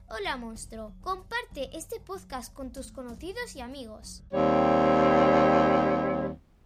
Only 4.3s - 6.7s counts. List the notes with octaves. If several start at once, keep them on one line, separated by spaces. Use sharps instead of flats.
D#2 G3 C4 C#5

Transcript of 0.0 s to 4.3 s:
Hola Monstruo. Comparte este podcast con tus conocidos y amigos.